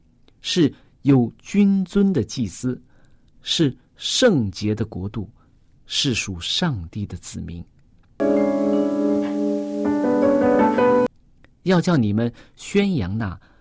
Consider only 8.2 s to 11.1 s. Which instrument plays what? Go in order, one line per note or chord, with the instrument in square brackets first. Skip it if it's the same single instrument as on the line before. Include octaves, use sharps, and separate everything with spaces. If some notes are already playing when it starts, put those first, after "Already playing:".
Already playing: [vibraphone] G#3 D4 G#4 D5 [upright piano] C#4 E4 C#5 E5
[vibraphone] G#3
D4 G#4 D5
G#3
D4 G#4 D5
[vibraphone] G#3 [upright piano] D4 D5
[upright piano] B3 B4
[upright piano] C#4 C#5 [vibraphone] D4 G#4 D5
[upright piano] B3 B4
[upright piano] A3 A4 [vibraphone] D4
[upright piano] B3 B4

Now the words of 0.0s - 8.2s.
是有君尊的祭司，是圣洁的国度，是属上帝的子民。